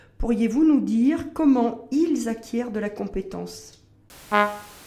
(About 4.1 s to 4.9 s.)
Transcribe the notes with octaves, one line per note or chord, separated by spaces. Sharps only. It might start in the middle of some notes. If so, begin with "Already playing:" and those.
G#3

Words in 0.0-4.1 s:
pourriez-vous nous dire comment ils acquièrent de la compétence?